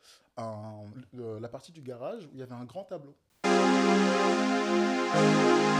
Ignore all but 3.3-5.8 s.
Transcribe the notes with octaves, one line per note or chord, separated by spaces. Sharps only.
G3 C4 F4 G#4
G#3 C4 F4
D#3 G#3 C4 F4 G#4